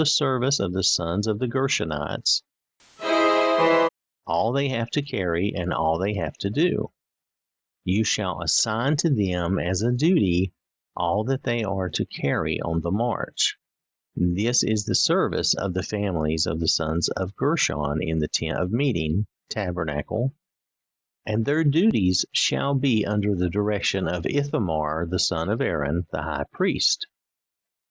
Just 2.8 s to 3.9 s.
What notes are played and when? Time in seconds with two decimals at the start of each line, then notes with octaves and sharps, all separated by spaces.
3.01 E4 G#4 C5 D#5 E5
3.55 E3 C6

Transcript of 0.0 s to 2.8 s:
service of the sons of the Gershonites,